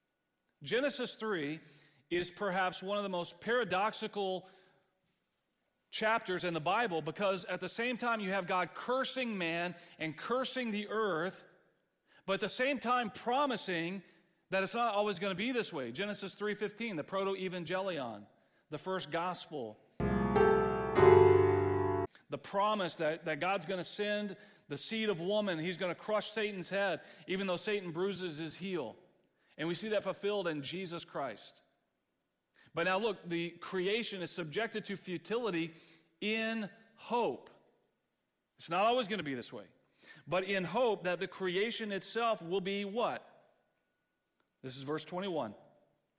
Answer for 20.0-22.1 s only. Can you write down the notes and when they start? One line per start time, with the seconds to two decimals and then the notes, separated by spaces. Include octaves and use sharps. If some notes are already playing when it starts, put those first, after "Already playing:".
Already playing: C2 A#2 F3 G#3
20.36 G4 A4
20.95 G2 D3 G3 F#4 G#4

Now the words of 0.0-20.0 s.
Genesis 3 is perhaps one of the most paradoxical chapters in the Bible because at the same time you have God cursing man and cursing the earth, but at the same time promising that it's not always going to be this way. Genesis 3:15, the proto-evangelion, the first gospel,